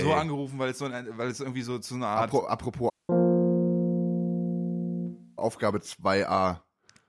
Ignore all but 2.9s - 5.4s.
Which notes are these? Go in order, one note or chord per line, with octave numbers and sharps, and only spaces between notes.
F3 A#3